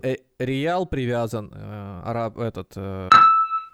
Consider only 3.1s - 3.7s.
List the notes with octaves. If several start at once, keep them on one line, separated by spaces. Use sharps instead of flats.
E6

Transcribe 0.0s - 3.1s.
Э, э, реал привязан, араб, этот,